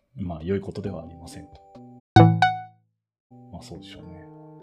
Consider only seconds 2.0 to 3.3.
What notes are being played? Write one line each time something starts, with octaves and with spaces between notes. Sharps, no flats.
A2 E3 F#5
F#5